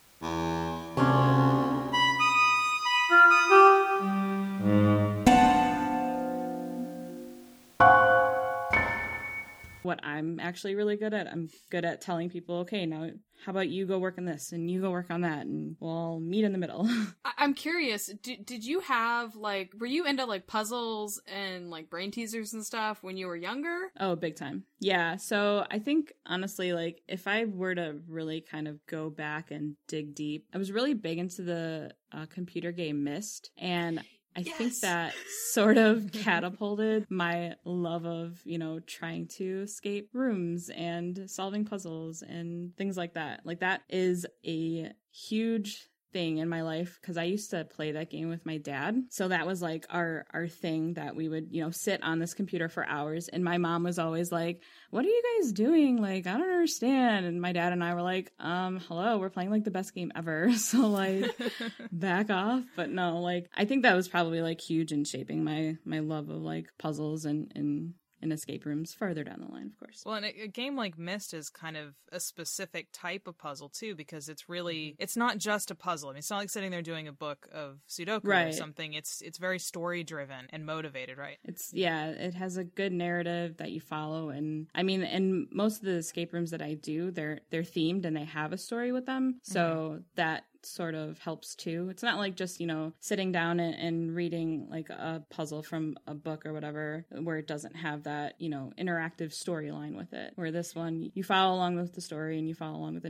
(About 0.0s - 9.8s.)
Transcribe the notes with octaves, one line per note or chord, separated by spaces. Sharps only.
E2
D2 C3 C#4 D4 F4
B5
D#6
B5
F4
D#6
G4
G3
G#2
F3 B3 D4 F#5 A5
C5 F5 F#5 G#5 C#6 F#6
A6 C#7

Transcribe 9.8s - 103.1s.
what I'm actually really good at. I'm good at telling people, okay, now how about you go work on this and you go work on that and we'll meet in the middle. I'm curious, did, did you have like, were you into like puzzles and like brain teasers and stuff when you were younger? Oh, big time. Yeah. So I think honestly, like if I were to really kind of go back and dig deep, I was really big into the uh, computer game Myst and I yes. think that sort of catapulted my love of, you know, trying to escape rooms and solving puzzles and things like that. Like that is a huge thing in my life because I used to play that game with my dad. So that was like our our thing that we would, you know, sit on this computer for hours and my mom was always like, "What are you guys doing? Like, I don't understand." And my dad and I were like, "Um, hello, we're playing like the best game ever." So like back off. But no, like I think that was probably like huge in shaping my my love of like puzzles and and in escape rooms farther down the line, of course. Well, and a, a, game like Myst is kind of a specific type of puzzle too, because it's really mm-hmm. it's not just a puzzle. I mean, it's not like sitting there doing a book of Sudoku right. or something. It's it's very story driven and motivated, right? It's yeah, it has a good narrative that you follow, and I mean, and most of the escape rooms that I do, they're they're themed and they have a story with them, so mm-hmm. that sort of helps too. It's not like just, you know, sitting down and, and, reading like a puzzle from a book or whatever where it doesn't have that, you know, interactive storyline with it. Where this one, you follow along with the story and you follow along with the